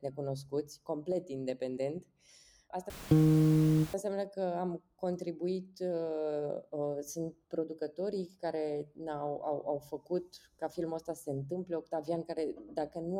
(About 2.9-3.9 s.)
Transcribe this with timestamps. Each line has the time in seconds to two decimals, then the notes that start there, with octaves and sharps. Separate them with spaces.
3.11 D#3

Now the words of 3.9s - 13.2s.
înseamnă că am contribuit, uh, uh, sunt producătorii care au, au, au făcut ca filmul ăsta să se întâmple, Octavian care dacă nu